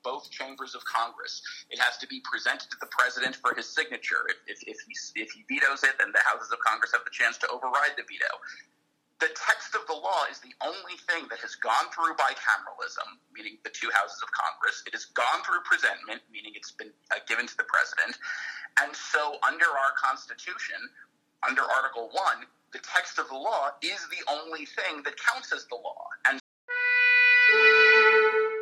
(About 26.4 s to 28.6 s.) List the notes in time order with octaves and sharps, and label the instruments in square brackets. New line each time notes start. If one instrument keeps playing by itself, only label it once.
[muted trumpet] B4
[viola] A4